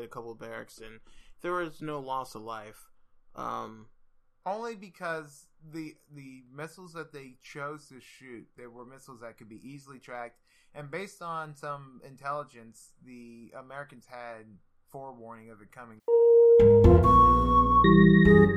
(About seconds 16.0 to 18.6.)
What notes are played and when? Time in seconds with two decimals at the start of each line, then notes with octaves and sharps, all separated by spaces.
16.08 A#4
16.59 G#2
16.84 E2 B3 F4
17.04 A#1 C#6
17.84 E3 G3 A#6
18.25 F#2 G#4